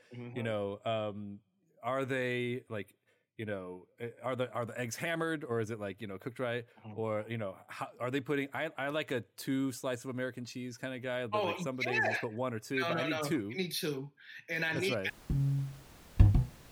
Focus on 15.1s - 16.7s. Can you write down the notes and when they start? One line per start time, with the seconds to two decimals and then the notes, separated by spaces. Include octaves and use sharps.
15.30 C#3
16.19 G#2
16.34 B2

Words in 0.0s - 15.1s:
Mhm. You know, um, are they like, you know, eh, are the are the eggs hammered or is it like you know cooked right? Mhm. Or you know, how, are they putting? I I like a two slice of American cheese kind of guy. But Oh, like some days yeah. just put one or two. No, but no, I need no. two. You need two, and I That's need right.